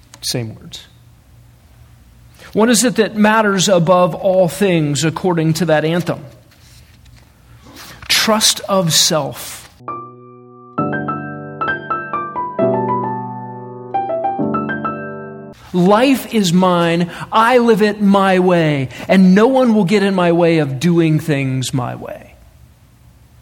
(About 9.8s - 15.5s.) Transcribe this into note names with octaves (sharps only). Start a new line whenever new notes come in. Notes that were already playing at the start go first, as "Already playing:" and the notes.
Already playing: B2
D6
G2 D3 A3 E6
G6
E6
E6
G6
E6
D6
B5
B2 G3 E5
A5
B5
A5
G5
E5
G5
G2 D3 A3
E6
G6
E6